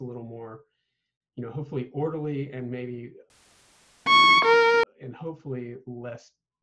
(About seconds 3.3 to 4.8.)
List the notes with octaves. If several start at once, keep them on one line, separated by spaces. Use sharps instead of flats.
C#6
A#4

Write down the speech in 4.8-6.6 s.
and hopefully less